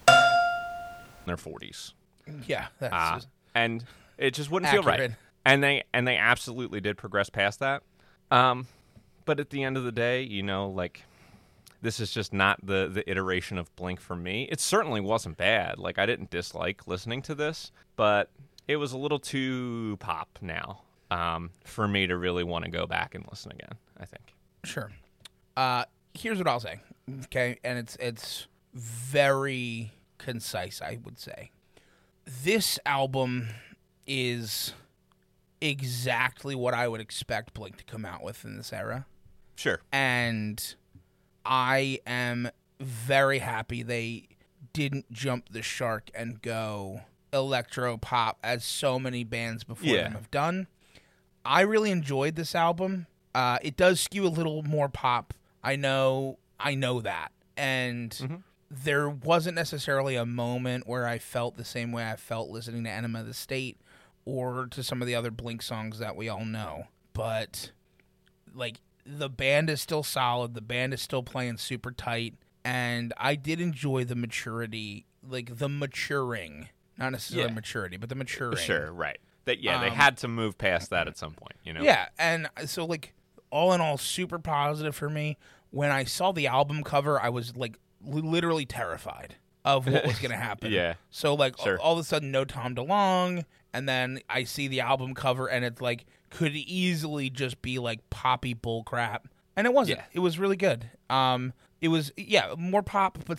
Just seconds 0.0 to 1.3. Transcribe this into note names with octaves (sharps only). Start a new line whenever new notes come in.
F5